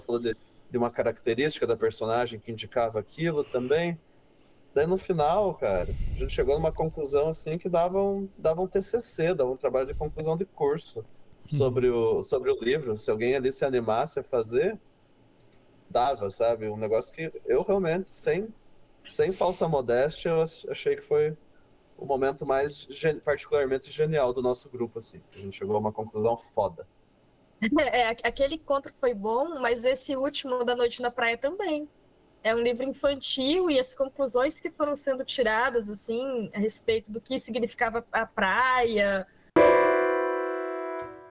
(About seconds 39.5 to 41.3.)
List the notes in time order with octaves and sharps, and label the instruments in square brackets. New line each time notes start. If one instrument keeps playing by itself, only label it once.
[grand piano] E4 F#4 B4 C5 D5